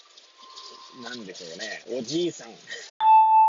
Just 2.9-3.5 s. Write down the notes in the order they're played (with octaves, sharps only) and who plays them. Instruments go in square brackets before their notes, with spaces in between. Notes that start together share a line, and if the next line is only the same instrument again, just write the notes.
[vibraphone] A5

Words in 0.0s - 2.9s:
なんでしょうね、おじいさん、